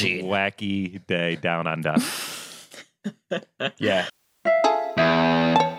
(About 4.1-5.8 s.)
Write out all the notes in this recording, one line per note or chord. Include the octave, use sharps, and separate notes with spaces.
E5 F5
F4 G#4 A4
E2 B4 E5
C#5 A5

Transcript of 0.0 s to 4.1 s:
Gene? wacky day down under. Yeah,